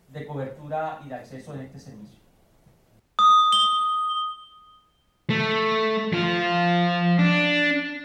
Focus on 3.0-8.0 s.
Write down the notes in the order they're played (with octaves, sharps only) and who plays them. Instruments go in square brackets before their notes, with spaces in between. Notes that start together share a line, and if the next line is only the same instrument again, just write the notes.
[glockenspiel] D#6
G7
[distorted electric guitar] A3
F3 F4
D4